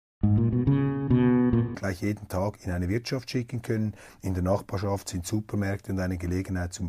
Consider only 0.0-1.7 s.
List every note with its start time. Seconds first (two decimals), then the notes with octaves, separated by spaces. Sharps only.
0.23 G#2
0.38 A#2
0.53 B2
0.67 C#3
1.10 B2
1.53 A#2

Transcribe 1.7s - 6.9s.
gleich jeden Tag in eine Wirtschaft schicken können. In der Nachbarschaft sind Supermärkte und eine Gelegenheit zum